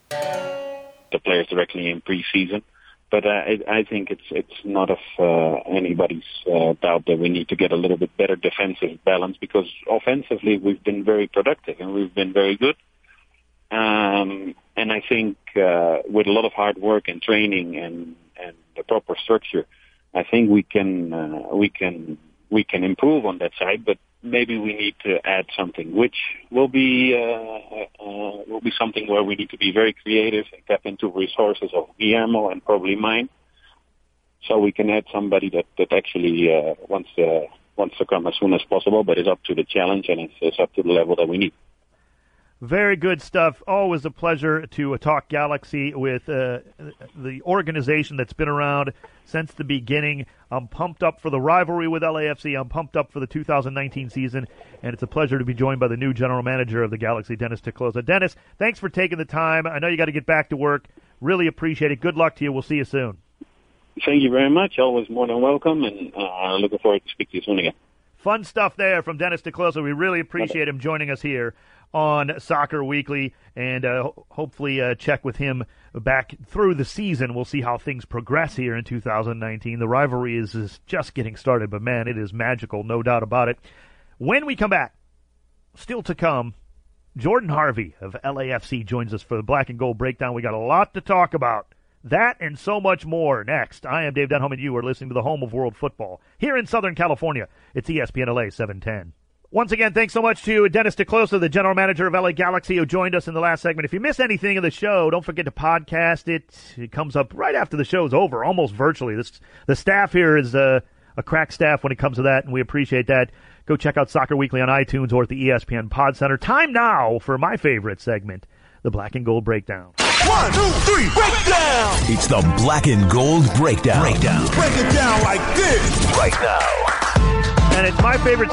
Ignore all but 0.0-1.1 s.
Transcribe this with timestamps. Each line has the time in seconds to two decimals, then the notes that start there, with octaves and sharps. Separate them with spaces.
0.11 D3
0.22 F#3
0.33 C#4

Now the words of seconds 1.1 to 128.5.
the players directly in preseason. But uh, I, I think it's it's not of uh, anybody's uh, doubt that we need to get a little bit better defensive balance because offensively we've been very productive and we've been very good. Um, and I think uh, with a lot of hard work and training and and the proper structure, I think we can uh, we can we can improve on that side. But maybe we need to add something, which will be uh, uh, will be something where we need to be very creative and tap into resources of Guillermo and probably mine, so we can add somebody that that actually uh, wants to wants to come as soon as possible, but is up to the challenge and is, is up to the level that we need. Very good stuff. Always a pleasure to talk Galaxy with uh, the organization that's been around since the beginning. I'm pumped up for the rivalry with LAFC. I'm pumped up for the 2019 season, and it's a pleasure to be joined by the new general manager of the Galaxy, Dennis te Dennis, thanks for taking the time. I know you got to get back to work. Really appreciate it. Good luck to you. We'll see you soon. Thank you very much. Always more than welcome, and uh, looking forward to speak to you soon again. Fun stuff there from Dennis te We really appreciate him joining us here on Soccer Weekly, and uh, hopefully uh, check with him back through the season. We'll see how things progress here in 2019. The rivalry is, is just getting started, but man, it is magical, no doubt about it. When we come back, still to come, Jordan Harvey of LAFC joins us for the Black and Gold Breakdown. We got a lot to talk about. That and so much more next. I am Dave Denholm, and you are listening to the home of world football here in Southern California. It's ESPN LA 710. Once again, thanks so much to Dennis te the general manager of LA Galaxy, who joined us in the last segment. If you missed anything of the show, don't forget to podcast it. It comes up right after the show's over, almost virtually. This, the staff here is a, a crack staff when it comes to that, and we appreciate that. Go check out Soccer Weekly on iTunes or at the ESPN Pod Center. Time now for my favorite segment, the Black and Gold Breakdown. One, two, three, breakdown! It's the Black and Gold Breakdown. Breakdown. Break it down like this right now. And it's my favorite